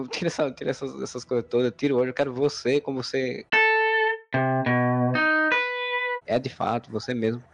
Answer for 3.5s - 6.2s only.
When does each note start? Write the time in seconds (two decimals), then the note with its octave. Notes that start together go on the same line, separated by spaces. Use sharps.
3.53 A4
4.34 C3
4.66 B2
5.15 D#4
5.52 B4